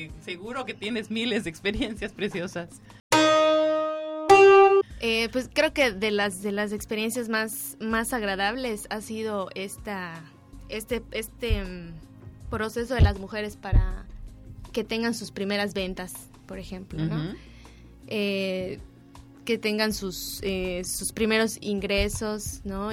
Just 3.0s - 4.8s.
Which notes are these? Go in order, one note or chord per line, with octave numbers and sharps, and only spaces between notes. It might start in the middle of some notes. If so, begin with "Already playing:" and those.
D#4
G4